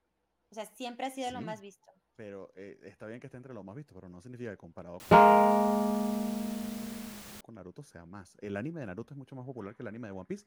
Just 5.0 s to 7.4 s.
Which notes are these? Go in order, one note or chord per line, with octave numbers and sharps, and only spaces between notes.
G#3 A#3 A#4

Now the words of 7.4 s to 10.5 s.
con Naruto sea más. El anime de Naruto es mucho más popular que el anime de One Piece.